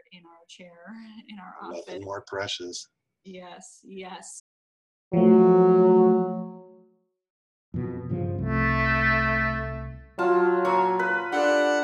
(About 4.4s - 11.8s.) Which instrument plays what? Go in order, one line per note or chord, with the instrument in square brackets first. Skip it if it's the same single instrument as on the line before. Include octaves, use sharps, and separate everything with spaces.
[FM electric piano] F3 A3 [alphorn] F#3
[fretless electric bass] F2 B2
G2 C#3 F3
[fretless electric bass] C2 [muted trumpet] A3
[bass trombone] F#3 [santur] F4 [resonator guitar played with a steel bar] A5
[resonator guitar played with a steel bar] A#2 F#4 C#5
[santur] B4
[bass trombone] D4 [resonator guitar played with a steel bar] G4 A4 [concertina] F#5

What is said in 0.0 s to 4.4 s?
in our chair in our office. Nothing more precious. Yes, yes.